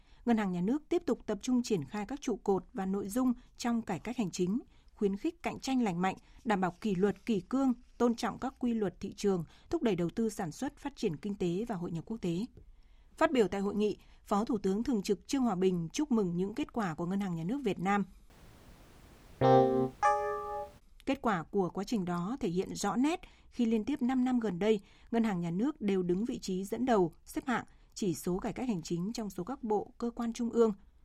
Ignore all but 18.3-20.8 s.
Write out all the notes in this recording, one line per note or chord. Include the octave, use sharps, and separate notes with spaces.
C3 A#3 C4 G4
G#4 D5